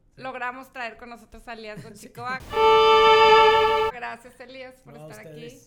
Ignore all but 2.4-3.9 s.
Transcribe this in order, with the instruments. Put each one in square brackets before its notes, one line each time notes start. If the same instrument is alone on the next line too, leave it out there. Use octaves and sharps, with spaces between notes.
[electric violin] A4 D5